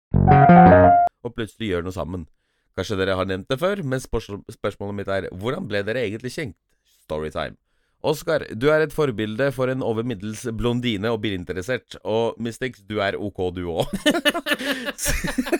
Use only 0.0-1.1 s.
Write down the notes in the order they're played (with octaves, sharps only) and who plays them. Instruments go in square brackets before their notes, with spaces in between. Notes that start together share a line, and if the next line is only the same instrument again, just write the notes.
[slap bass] F#1
[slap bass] C#3 [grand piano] F#5
[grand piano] F5
[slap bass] F3
[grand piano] F#5
[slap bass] F#2
[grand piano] D#5
F5